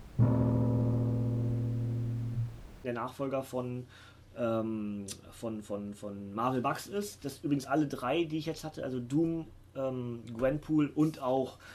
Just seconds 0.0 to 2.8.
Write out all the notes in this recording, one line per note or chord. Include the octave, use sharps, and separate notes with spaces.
A#2 A3 C4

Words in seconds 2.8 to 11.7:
der Nachfolger von, ähm, von, von, von Marvel Bucks ist. Das übrigens alle drei, die ich jetzt hatte, also Doom, ähm, Gwenpool und auch